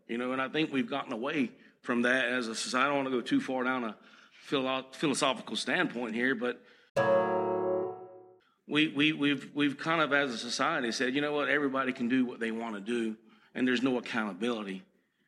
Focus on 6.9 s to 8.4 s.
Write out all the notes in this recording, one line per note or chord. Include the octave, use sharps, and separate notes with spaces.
A2 F#3 A#3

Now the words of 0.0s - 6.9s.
you know, and I think we've gotten away from that as a society. I don't want to go too far down a philosophical standpoint here, but